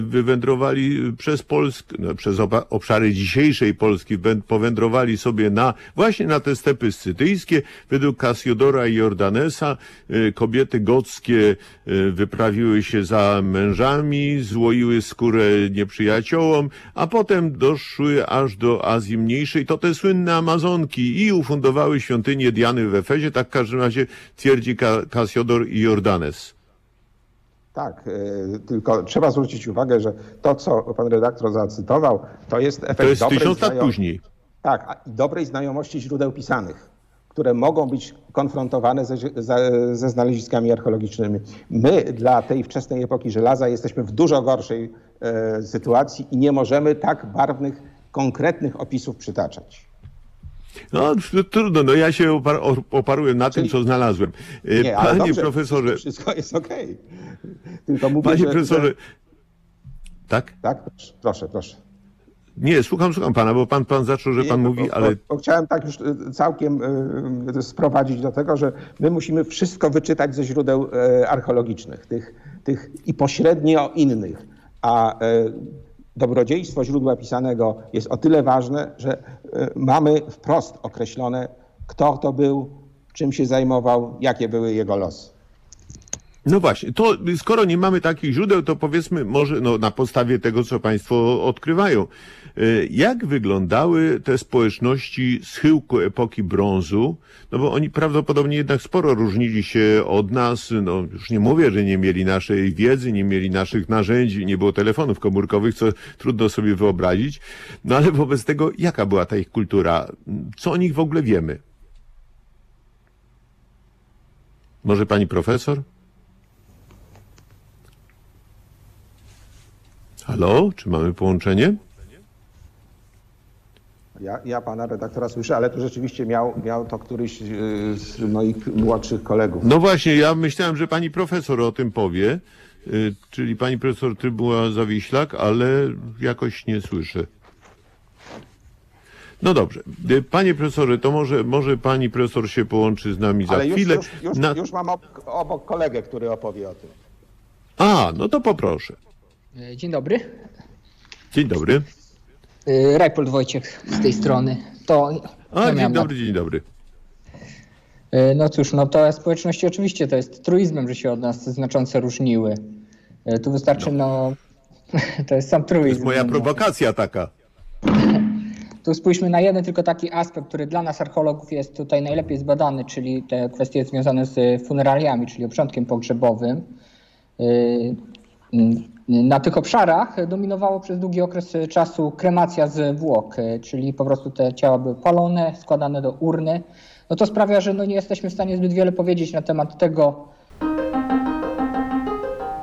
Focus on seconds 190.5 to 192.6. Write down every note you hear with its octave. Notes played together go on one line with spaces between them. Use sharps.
D#4
C5
C4
C4
D#4
C5
C4
C4
C4
G#4
C5
D#3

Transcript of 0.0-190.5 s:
wywędrowali przez Polskę, no, przez obszary dzisiejszej Polski, wę- powędrowali sobie na, właśnie na te stepy scytyjskie. Według Kasiodora i Jordanesa y, kobiety gockie y, wyprawiły się za mężami, złoiły skórę nieprzyjaciołom, a potem doszły aż do Azji Mniejszej. To te słynne Amazonki i ufundowały świątynię Diany w Efezie, tak w każdym razie twierdzi Ka- Kasiodor i Jordanes. Tak, y, tylko trzeba zwrócić uwagę, że to, co pan redaktor zacytował, to jest efekt To jest dobrej tysiąc lat później. Tak, i dobrej znajomości źródeł pisanych, które mogą być konfrontowane ze, ze, ze znaleziskami archeologicznymi. My dla tej wczesnej epoki żelaza jesteśmy w dużo gorszej e, sytuacji i nie możemy tak barwnych, konkretnych opisów przytaczać. No tr- trudno, no ja się opar- oparłem na tym, Czyli- co znalazłem. E, Nie, Panie dobrze, profesorze, Wszystko jest okej. Tylko mówię, panie że, profesorze, Że, tak? tak, proszę, proszę. Nie, słucham, słucham pana, bo pan, pan zaczął, że Nie, pan bo- mówi, bo, ale Bo chciałem tak już y, całkiem y, sprowadzić do tego, że my musimy wszystko wyczytać ze źródeł y, archeologicznych, tych, tych i pośrednio innych. A y, dobrodziejstwo źródła pisanego jest o tyle ważne, że y, mamy wprost określone, kto to był, czym się zajmował, jakie były jego losy. No właśnie, to skoro nie mamy takich źródeł, to powiedzmy może no, na podstawie tego, co Państwo odkrywają, y, jak wyglądały te społeczności schyłku epoki brązu, no bo oni prawdopodobnie jednak sporo różnili się od nas, no już nie mówię, że nie mieli naszej wiedzy, nie mieli naszych narzędzi, nie było telefonów komórkowych, co trudno sobie wyobrazić, no ale wobec tego, jaka była ta ich kultura? Co o nich w ogóle wiemy? Może Pani Profesor? Halo, czy mamy połączenie? Ja, ja pana redaktora słyszę, ale tu rzeczywiście miał, miał to któryś y, z moich młodszych kolegów. No właśnie, ja myślałem, że pani profesor o tym powie, y, czyli pani profesor Trybuła Zawiślak, ale jakoś nie słyszę. No dobrze. Y, Panie profesorze, to może, może pani profesor się połączy z nami za Ale już, chwilę. już, już, Na- już mam ob, obok kolegę, który opowie o tym. A, no to poproszę. E, Dzień dobry. Dzień dobry. E, Rajpold Wojciech z tej strony. To A, dzień dobry, dzień dobry. na- No cóż, no to społeczności oczywiście to jest truizmem, że się od nas znacząco różniły. E, Tu wystarczy, no, to jest sam To truizm. jest moja no. prowokacja taka. Tu spójrzmy na jeden tylko taki aspekt, który dla nas archeologów jest tutaj najlepiej zbadany, czyli te kwestie związane z funeraliami, czyli obrządkiem pogrzebowym. Na tych obszarach dominowało przez długi okres czasu kremacja zwłok, czyli po prostu te ciała były palone, składane do urny. No to sprawia, że no nie jesteśmy w stanie zbyt wiele powiedzieć na temat tego,